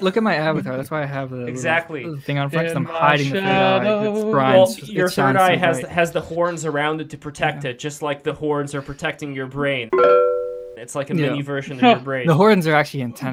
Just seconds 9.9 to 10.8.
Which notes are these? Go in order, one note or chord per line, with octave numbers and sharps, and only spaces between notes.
F#4
B4
D5
B4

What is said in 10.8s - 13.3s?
It's like a yeah. mini version of your brain. The horns are actually antennas.